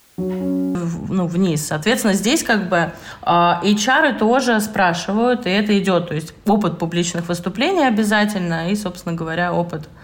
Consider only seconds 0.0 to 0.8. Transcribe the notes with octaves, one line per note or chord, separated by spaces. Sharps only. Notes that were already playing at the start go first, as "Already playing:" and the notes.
F#3
C#4